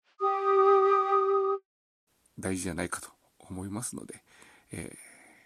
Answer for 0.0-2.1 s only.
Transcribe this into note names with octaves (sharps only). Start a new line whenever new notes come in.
G4 D6 D#6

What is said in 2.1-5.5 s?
大事じゃないかと思いますので、えー、